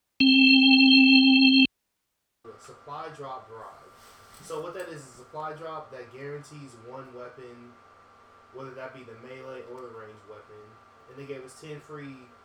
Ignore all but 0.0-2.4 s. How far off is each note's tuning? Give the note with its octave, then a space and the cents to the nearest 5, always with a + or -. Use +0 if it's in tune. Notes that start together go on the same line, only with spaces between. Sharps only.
C4 +25